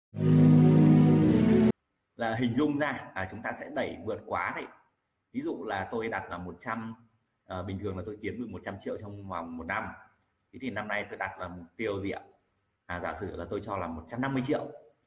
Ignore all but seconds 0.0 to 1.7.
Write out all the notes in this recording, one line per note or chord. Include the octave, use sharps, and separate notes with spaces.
G#2 D#3 F#3 B3
E2 B2 F#3 A3